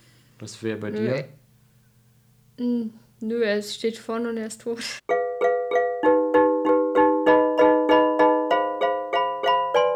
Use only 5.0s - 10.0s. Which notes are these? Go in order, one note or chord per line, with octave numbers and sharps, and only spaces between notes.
G#4 B4 F5
G#4 B4 F5
G#4 B4 F5
D#4 G4 B4
D#4 G4 B4
D#4 G4 B4
D#4 G4 B4
D#4 G#4 B4 D#5 B5
D#4 G#4 B4 D#5 B5
D#4 G#4 B4 D#5 B5
D#4 G#4 B4 D#5 B5
G#4 C5 F5 B5
G#4 C5 F5 B5
G#4 C5 F5 B5
G#4 C5 F5 B5
B4 D5 G#5 C6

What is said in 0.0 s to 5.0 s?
Was wäre bei Nö. dir? Nö, er steht vorne und er ist tot.